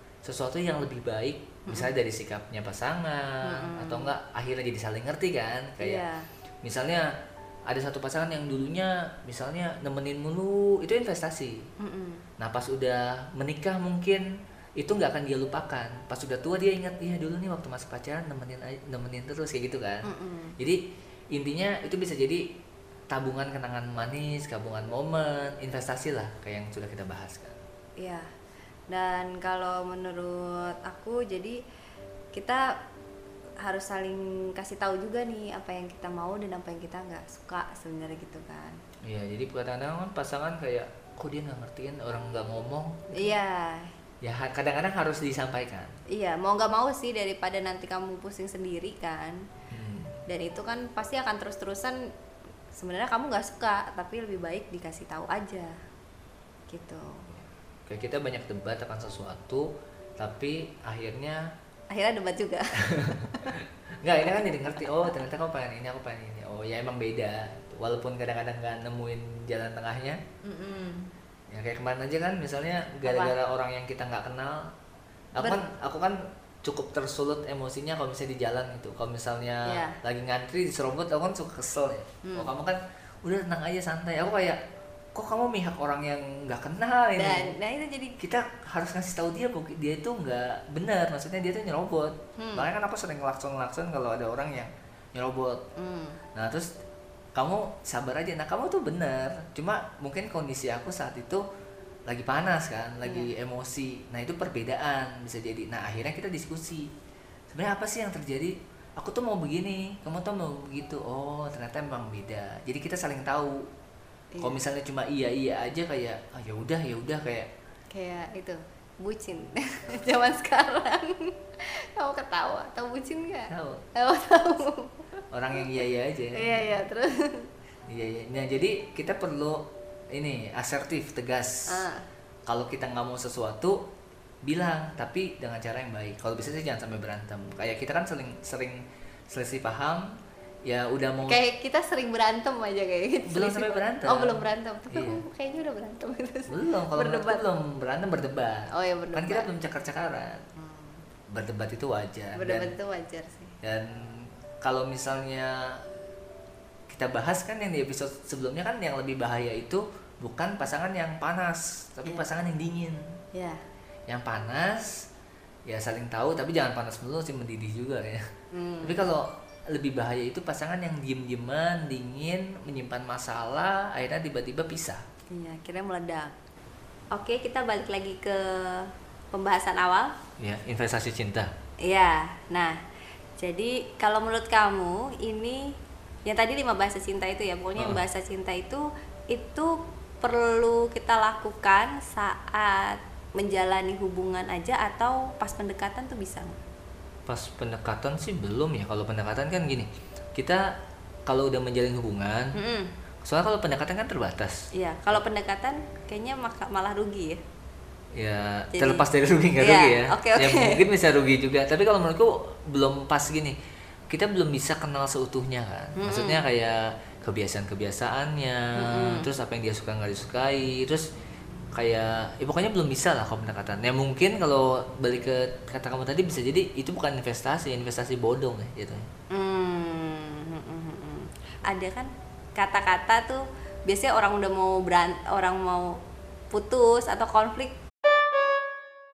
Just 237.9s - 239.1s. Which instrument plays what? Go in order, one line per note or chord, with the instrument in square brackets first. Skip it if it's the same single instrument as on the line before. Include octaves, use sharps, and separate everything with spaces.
[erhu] D5
C#5